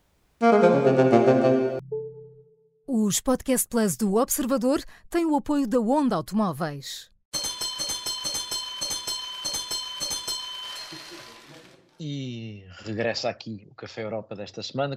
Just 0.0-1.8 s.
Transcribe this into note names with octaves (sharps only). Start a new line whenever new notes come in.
A#3
G#3
F3
C#3
C3
C3
A#2
C3
C3